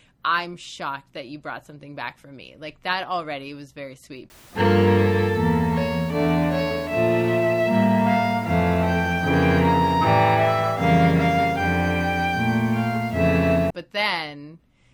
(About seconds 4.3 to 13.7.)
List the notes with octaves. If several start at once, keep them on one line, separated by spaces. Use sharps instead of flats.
G2 F3 A#3 A4
E2 E3 A#3
C#5
E2 D3 A3 D5
C#5
A#2 F3 A3 E5
A2 G3 A#3
F5
F2 E3 A3 F5
G5
F2 C#3 E3 A#3
A#5
A2 E3 G3
E5
F2 C#3 E3 G3 A#3 F5
F5
F2 D3 G3 G5
A#2 A3
F5
F2 C#3 E3 A3 E5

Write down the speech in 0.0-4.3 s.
I'm shocked that you brought something back for me. Like that already was very sweet.